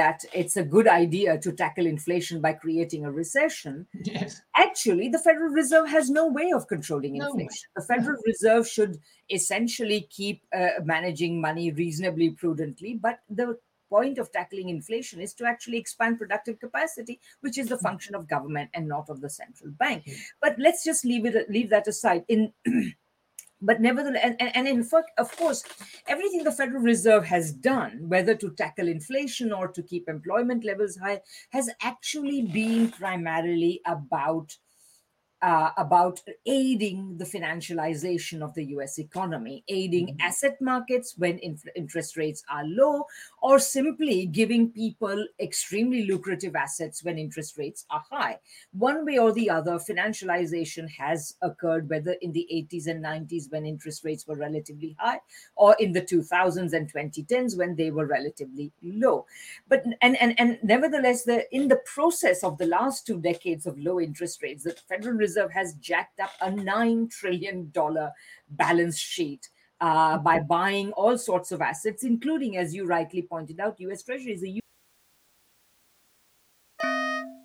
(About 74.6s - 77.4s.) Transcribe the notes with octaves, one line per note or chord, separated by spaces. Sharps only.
C4 D#5 E5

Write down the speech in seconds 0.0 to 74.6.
that it's a good idea to tackle inflation by creating a recession, yes. actually, the Federal Reserve has no way of controlling inflation. No. The Federal Reserve should essentially keep uh, managing money reasonably prudently, but the point of tackling inflation is to actually expand productive capacity which is the function of government and not of the central bank mm-hmm. but let's just leave it leave that aside in but nevertheless and, and in fact of course everything the federal reserve has done whether to tackle inflation or to keep employment levels high has actually been primarily about uh, about aiding the financialization of the US economy, aiding mm-hmm. asset markets when inf- interest rates are low, or simply giving people extremely lucrative assets when interest rates are high. One way or the other, financialization has occurred, whether in the 80s and 90s when interest rates were relatively high, or in the 2000s and 2010s when they were relatively low. But and and, and nevertheless, the in the process of the last two decades of low interest rates, the Federal Reserve has jacked up a $9 trillion balance sheet uh, by buying all sorts of assets, including, as you rightly pointed out, US Treasuries. The